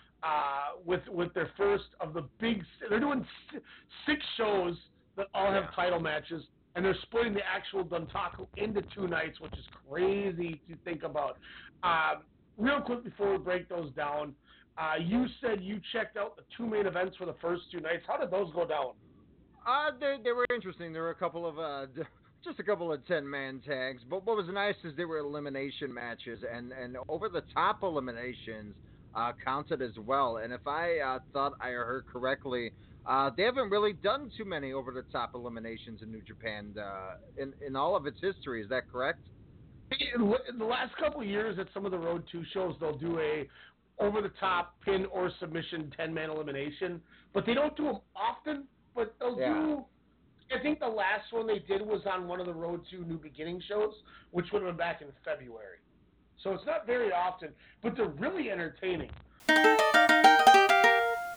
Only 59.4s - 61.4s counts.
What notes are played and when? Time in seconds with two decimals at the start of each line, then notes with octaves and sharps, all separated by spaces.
59.49 D#4
59.56 G5
59.64 A4
59.79 D5 D#5
59.94 D#4 F5
60.09 D#4 F5
60.24 A#4 G5
60.39 D#5
60.47 G5
60.54 G4
60.69 G4 F5
60.84 A#4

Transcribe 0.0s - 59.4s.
uh, with with their first of the big. They're doing six shows that all have title matches, and they're splitting the actual Dontaku into two nights, which is crazy to think about. Um, real quick before we break those down, uh, you said you checked out the two main events for the first two nights. How did those go down? Uh, they they were interesting. There were a couple of uh, just a couple of ten man tags. But what was nice is they were elimination matches, and and over the top eliminations uh, counted as well. And if I uh, thought I heard correctly, uh, they haven't really done too many over the top eliminations in New Japan uh, in in all of its history. Is that correct? in in the last couple of years at some of the Road Two shows, they'll do a over the top pin or submission ten man elimination, but they don't do them often. But they'll Yeah. do. I think the last one they did was on one of the Road to New Beginning shows, which would have been back in February. So it's not very often, but they're really entertaining.